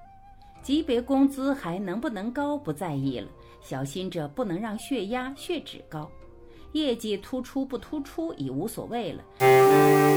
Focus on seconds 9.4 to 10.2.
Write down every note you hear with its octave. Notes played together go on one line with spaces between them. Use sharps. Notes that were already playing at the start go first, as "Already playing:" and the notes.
Already playing: C3 G4
D3